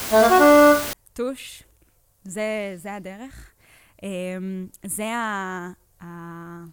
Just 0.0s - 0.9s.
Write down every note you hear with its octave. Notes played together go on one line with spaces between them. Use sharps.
A3
A#3
F#4
D4